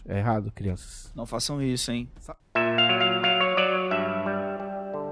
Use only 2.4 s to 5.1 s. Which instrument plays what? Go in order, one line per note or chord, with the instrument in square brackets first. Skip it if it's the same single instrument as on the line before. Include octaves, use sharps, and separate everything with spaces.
[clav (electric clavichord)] A#2 E5
F5
F#3
F5
F#3 F5
C#5
F#3 D5
G2 E5
G3
G3
D3